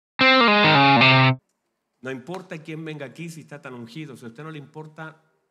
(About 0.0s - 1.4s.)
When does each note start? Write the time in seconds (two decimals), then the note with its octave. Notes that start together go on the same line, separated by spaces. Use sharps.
0.21 C4
0.41 A#3
0.48 G#3
0.64 D#3
0.75 C#3
0.96 A#2
1.01 C3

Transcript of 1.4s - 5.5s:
No importa quién venga aquí, si está tan ungido, si a usted no le importa,